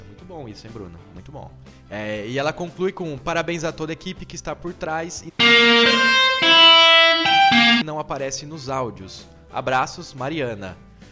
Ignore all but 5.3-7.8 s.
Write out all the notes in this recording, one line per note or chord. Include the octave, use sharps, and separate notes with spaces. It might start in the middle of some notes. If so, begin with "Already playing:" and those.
A#3
C5
E4
G5
A#3